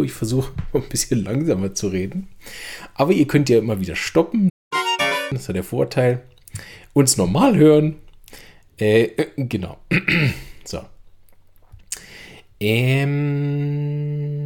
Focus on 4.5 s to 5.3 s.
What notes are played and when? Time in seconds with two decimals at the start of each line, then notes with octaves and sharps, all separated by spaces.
4.72 F#4 A#4 C6
4.85 A#5
4.99 C#3 D5 A#5 C#6 D6
5.11 B4